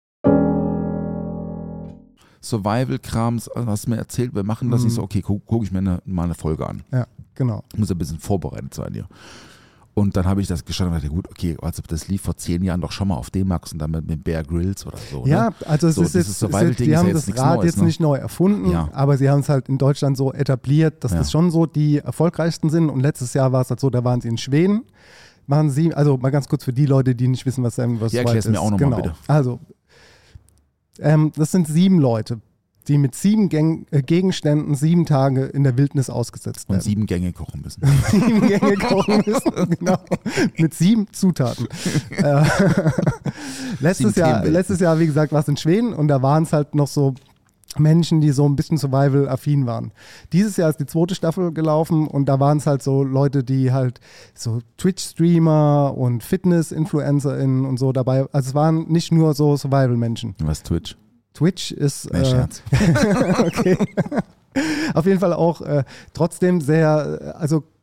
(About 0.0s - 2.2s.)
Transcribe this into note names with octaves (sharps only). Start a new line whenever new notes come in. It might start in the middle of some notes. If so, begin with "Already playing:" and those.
E1 C#4 B4 D5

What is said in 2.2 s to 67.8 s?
Survival-Krams, äh, hast du mir erzählt, wir machen das. Mhm. Ich so, okay, gucke guck ich mir eine, mal eine Folge an. Ja, genau. Muss ein bisschen vorbereitet sein, ja. Und dann habe ich das geschaut und dachte, gut, okay, also das lief vor zehn Jahren doch schon mal auf D-Max und dann mit, Bear Grills oder so. Ja, ne? also es So, ist jetzt, ist, die ist haben ja jetzt das Rad Neues, jetzt ne? nicht neu erfunden, Ja. aber sie haben es halt in Deutschland so etabliert, dass Ja. das schon so die erfolgreichsten sind. Und letztes Jahr war es halt so, da waren sie in Schweden. Machen sie, also mal ganz kurz für die Leute, die nicht wissen, was vs. Ja, ist. mir auch noch mal genau. bitte. Also, ähm, das sind sieben Leute, die mit sieben Gäng äh, Gegenständen sieben Tage in der Wildnis ausgesetzt Und werden. sieben Gänge kochen müssen. sieben Gänge kochen müssen, genau. Mit sieben Zutaten. äh, letztes, Sieben Jahr, letztes Jahr, wie gesagt, war es in Schweden und da waren es halt noch so Menschen, die so ein bisschen Survival-affin waren. Dieses Jahr ist die zweite Staffel gelaufen und da waren es halt so Leute, die halt so Twitch-Streamer und Fitness-InfluencerInnen und so dabei. Also es waren nicht nur so Survival-Menschen. Was Twitch? Twitch ist Nee, äh, Scherz. okay. Auf jeden Fall auch äh, trotzdem sehr, also